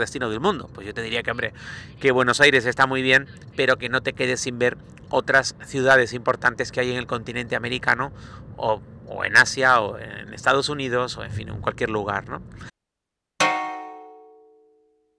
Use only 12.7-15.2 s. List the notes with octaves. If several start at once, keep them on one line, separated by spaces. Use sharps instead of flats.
D#4 F#4 A4 F5 G5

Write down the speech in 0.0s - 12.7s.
destino del mundo. Pues yo te diría que, hombre, que Buenos Aires está muy bien, pero que no te quedes sin ver otras ciudades importantes que hay en el continente americano o o en Asia o en Estados Unidos o en fin, en cualquier lugar, ¿no?